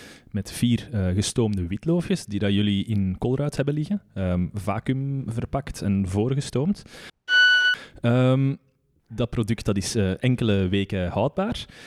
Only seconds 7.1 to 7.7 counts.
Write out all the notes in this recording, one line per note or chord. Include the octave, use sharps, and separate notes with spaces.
F#6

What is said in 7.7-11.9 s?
Ehm, dat product dat is eh, enkele weken houdbaar.